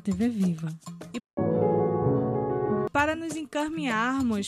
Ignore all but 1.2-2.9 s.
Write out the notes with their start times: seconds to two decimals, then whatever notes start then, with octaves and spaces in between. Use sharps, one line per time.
1.37 A1 G#2 F#3 A3 C#5
1.46 B4
1.54 A4
1.61 G#4
1.70 F4
1.78 F#4
1.86 G#4
1.94 F#4
2.01 C#2 B2 A3 C#4
2.34 G#4
2.49 F#4
2.61 G#4
2.66 G#3 F#4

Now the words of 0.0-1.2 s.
TV Viva. E